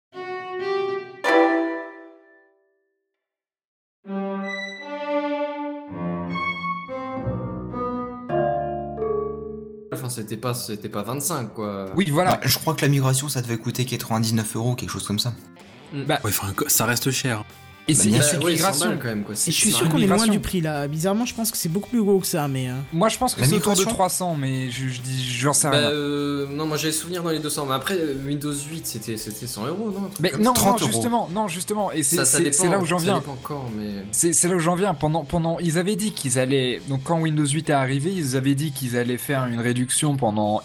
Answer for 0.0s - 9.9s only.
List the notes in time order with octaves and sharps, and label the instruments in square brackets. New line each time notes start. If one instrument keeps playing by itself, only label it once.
[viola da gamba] F#4
G4
[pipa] E4 G4 B4 D5
[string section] G3
B6
D4
F2
C#6
[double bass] C4
B1
B3
[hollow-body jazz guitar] D2 F4 [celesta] D5 D#5
[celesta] G#4 A4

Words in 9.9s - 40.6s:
enfin c'était pas c'était pas 25 quoi. Oui, voilà. Bah, je crois que la migration, ça devait coûter 99 euros, quelque chose comme ça. Ouais, enfin, ça reste cher. Et c'est Bah, ouais, 100 migration. quand même quoi. Et je suis C'est- sûr une qu'on est loin du prix là. Bizarrement, je pense que c'est beaucoup plus gros que ça, mais. euh, Moi, je pense que c'est autour de migration 300, mais je, je dis, j'en sais Bah, rien. euh, non, moi j'ai souvenir dans les 200, mais après euh, Windows 8 c'était c'était 100 euros, non Mais non, ça. non, 30 euros. justement, non, justement, et c'est c'est- c'est là où j'en viens. mais. C'est c'est là où j'en viens. Pendant, pendant, ils avaient dit qu'ils allaient. Donc quand Windows 8 est arrivé, ils avaient dit qu'ils allaient faire une réduction pendant